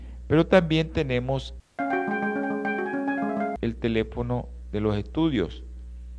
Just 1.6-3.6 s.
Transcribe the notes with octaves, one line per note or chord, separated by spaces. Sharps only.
C#4 F5
F#4 G5
G#3 G5
G#3 G5
C#4
G5
G#3
G#3 G5
F#4
G#5
C#4
C#4 G#5
G#3 F5
E5
G#3 F5